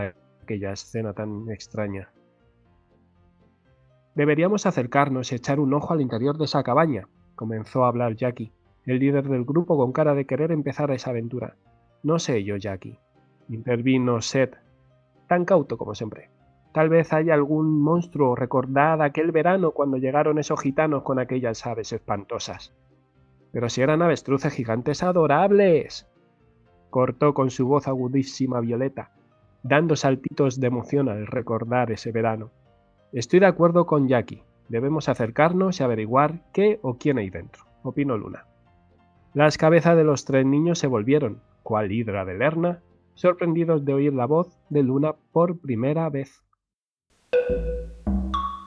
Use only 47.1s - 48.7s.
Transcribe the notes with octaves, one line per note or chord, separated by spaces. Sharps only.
B4
A1
C2
C#6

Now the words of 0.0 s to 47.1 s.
de aquella escena tan extraña. Deberíamos acercarnos y echar un ojo al interior de esa cabaña, comenzó a hablar Jackie, el líder del grupo con cara de querer empezar esa aventura. No sé yo, Jackie, intervino Seth, tan cauto como siempre. Tal vez haya algún monstruo recordad aquel verano cuando llegaron esos gitanos con aquellas aves espantosas. Pero si eran avestruces gigantes adorables. Cortó con su voz agudísima Violeta. dando saltitos de emoción al recordar ese verano. Estoy de acuerdo con Jackie. Debemos acercarnos y averiguar qué o quién hay dentro, opinó Luna. Las cabezas de los tres niños se volvieron, cual hidra de Lerna, sorprendidos de oír la voz de Luna por primera vez.